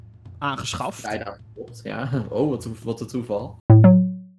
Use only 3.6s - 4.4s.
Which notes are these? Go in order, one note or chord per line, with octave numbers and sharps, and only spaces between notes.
A2
F#3